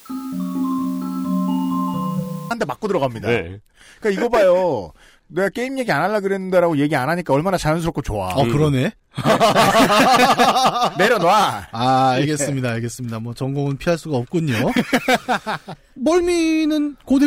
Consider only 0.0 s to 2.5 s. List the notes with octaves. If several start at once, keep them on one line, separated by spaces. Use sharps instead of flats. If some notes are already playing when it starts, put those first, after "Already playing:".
E6
C4 D#6
F#3
C#6
C4
C6
C#6
F#3
C4 E6
F#3 C6
C4 A5
F#3 C6
A5
D#3 C6
D#3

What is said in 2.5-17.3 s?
한대 맞고 들어갑니다. 네. 그러니까 이거 봐요. 내가 게임 얘기 안 하려 그랬는데라고 얘기 안 하니까 얼마나 자연스럽고 좋아. 어, 그러네. 내려놔. 아, 알겠습니다, 알겠습니다. 뭐, 전공은 피할 수가 없군요. 멀미는 고대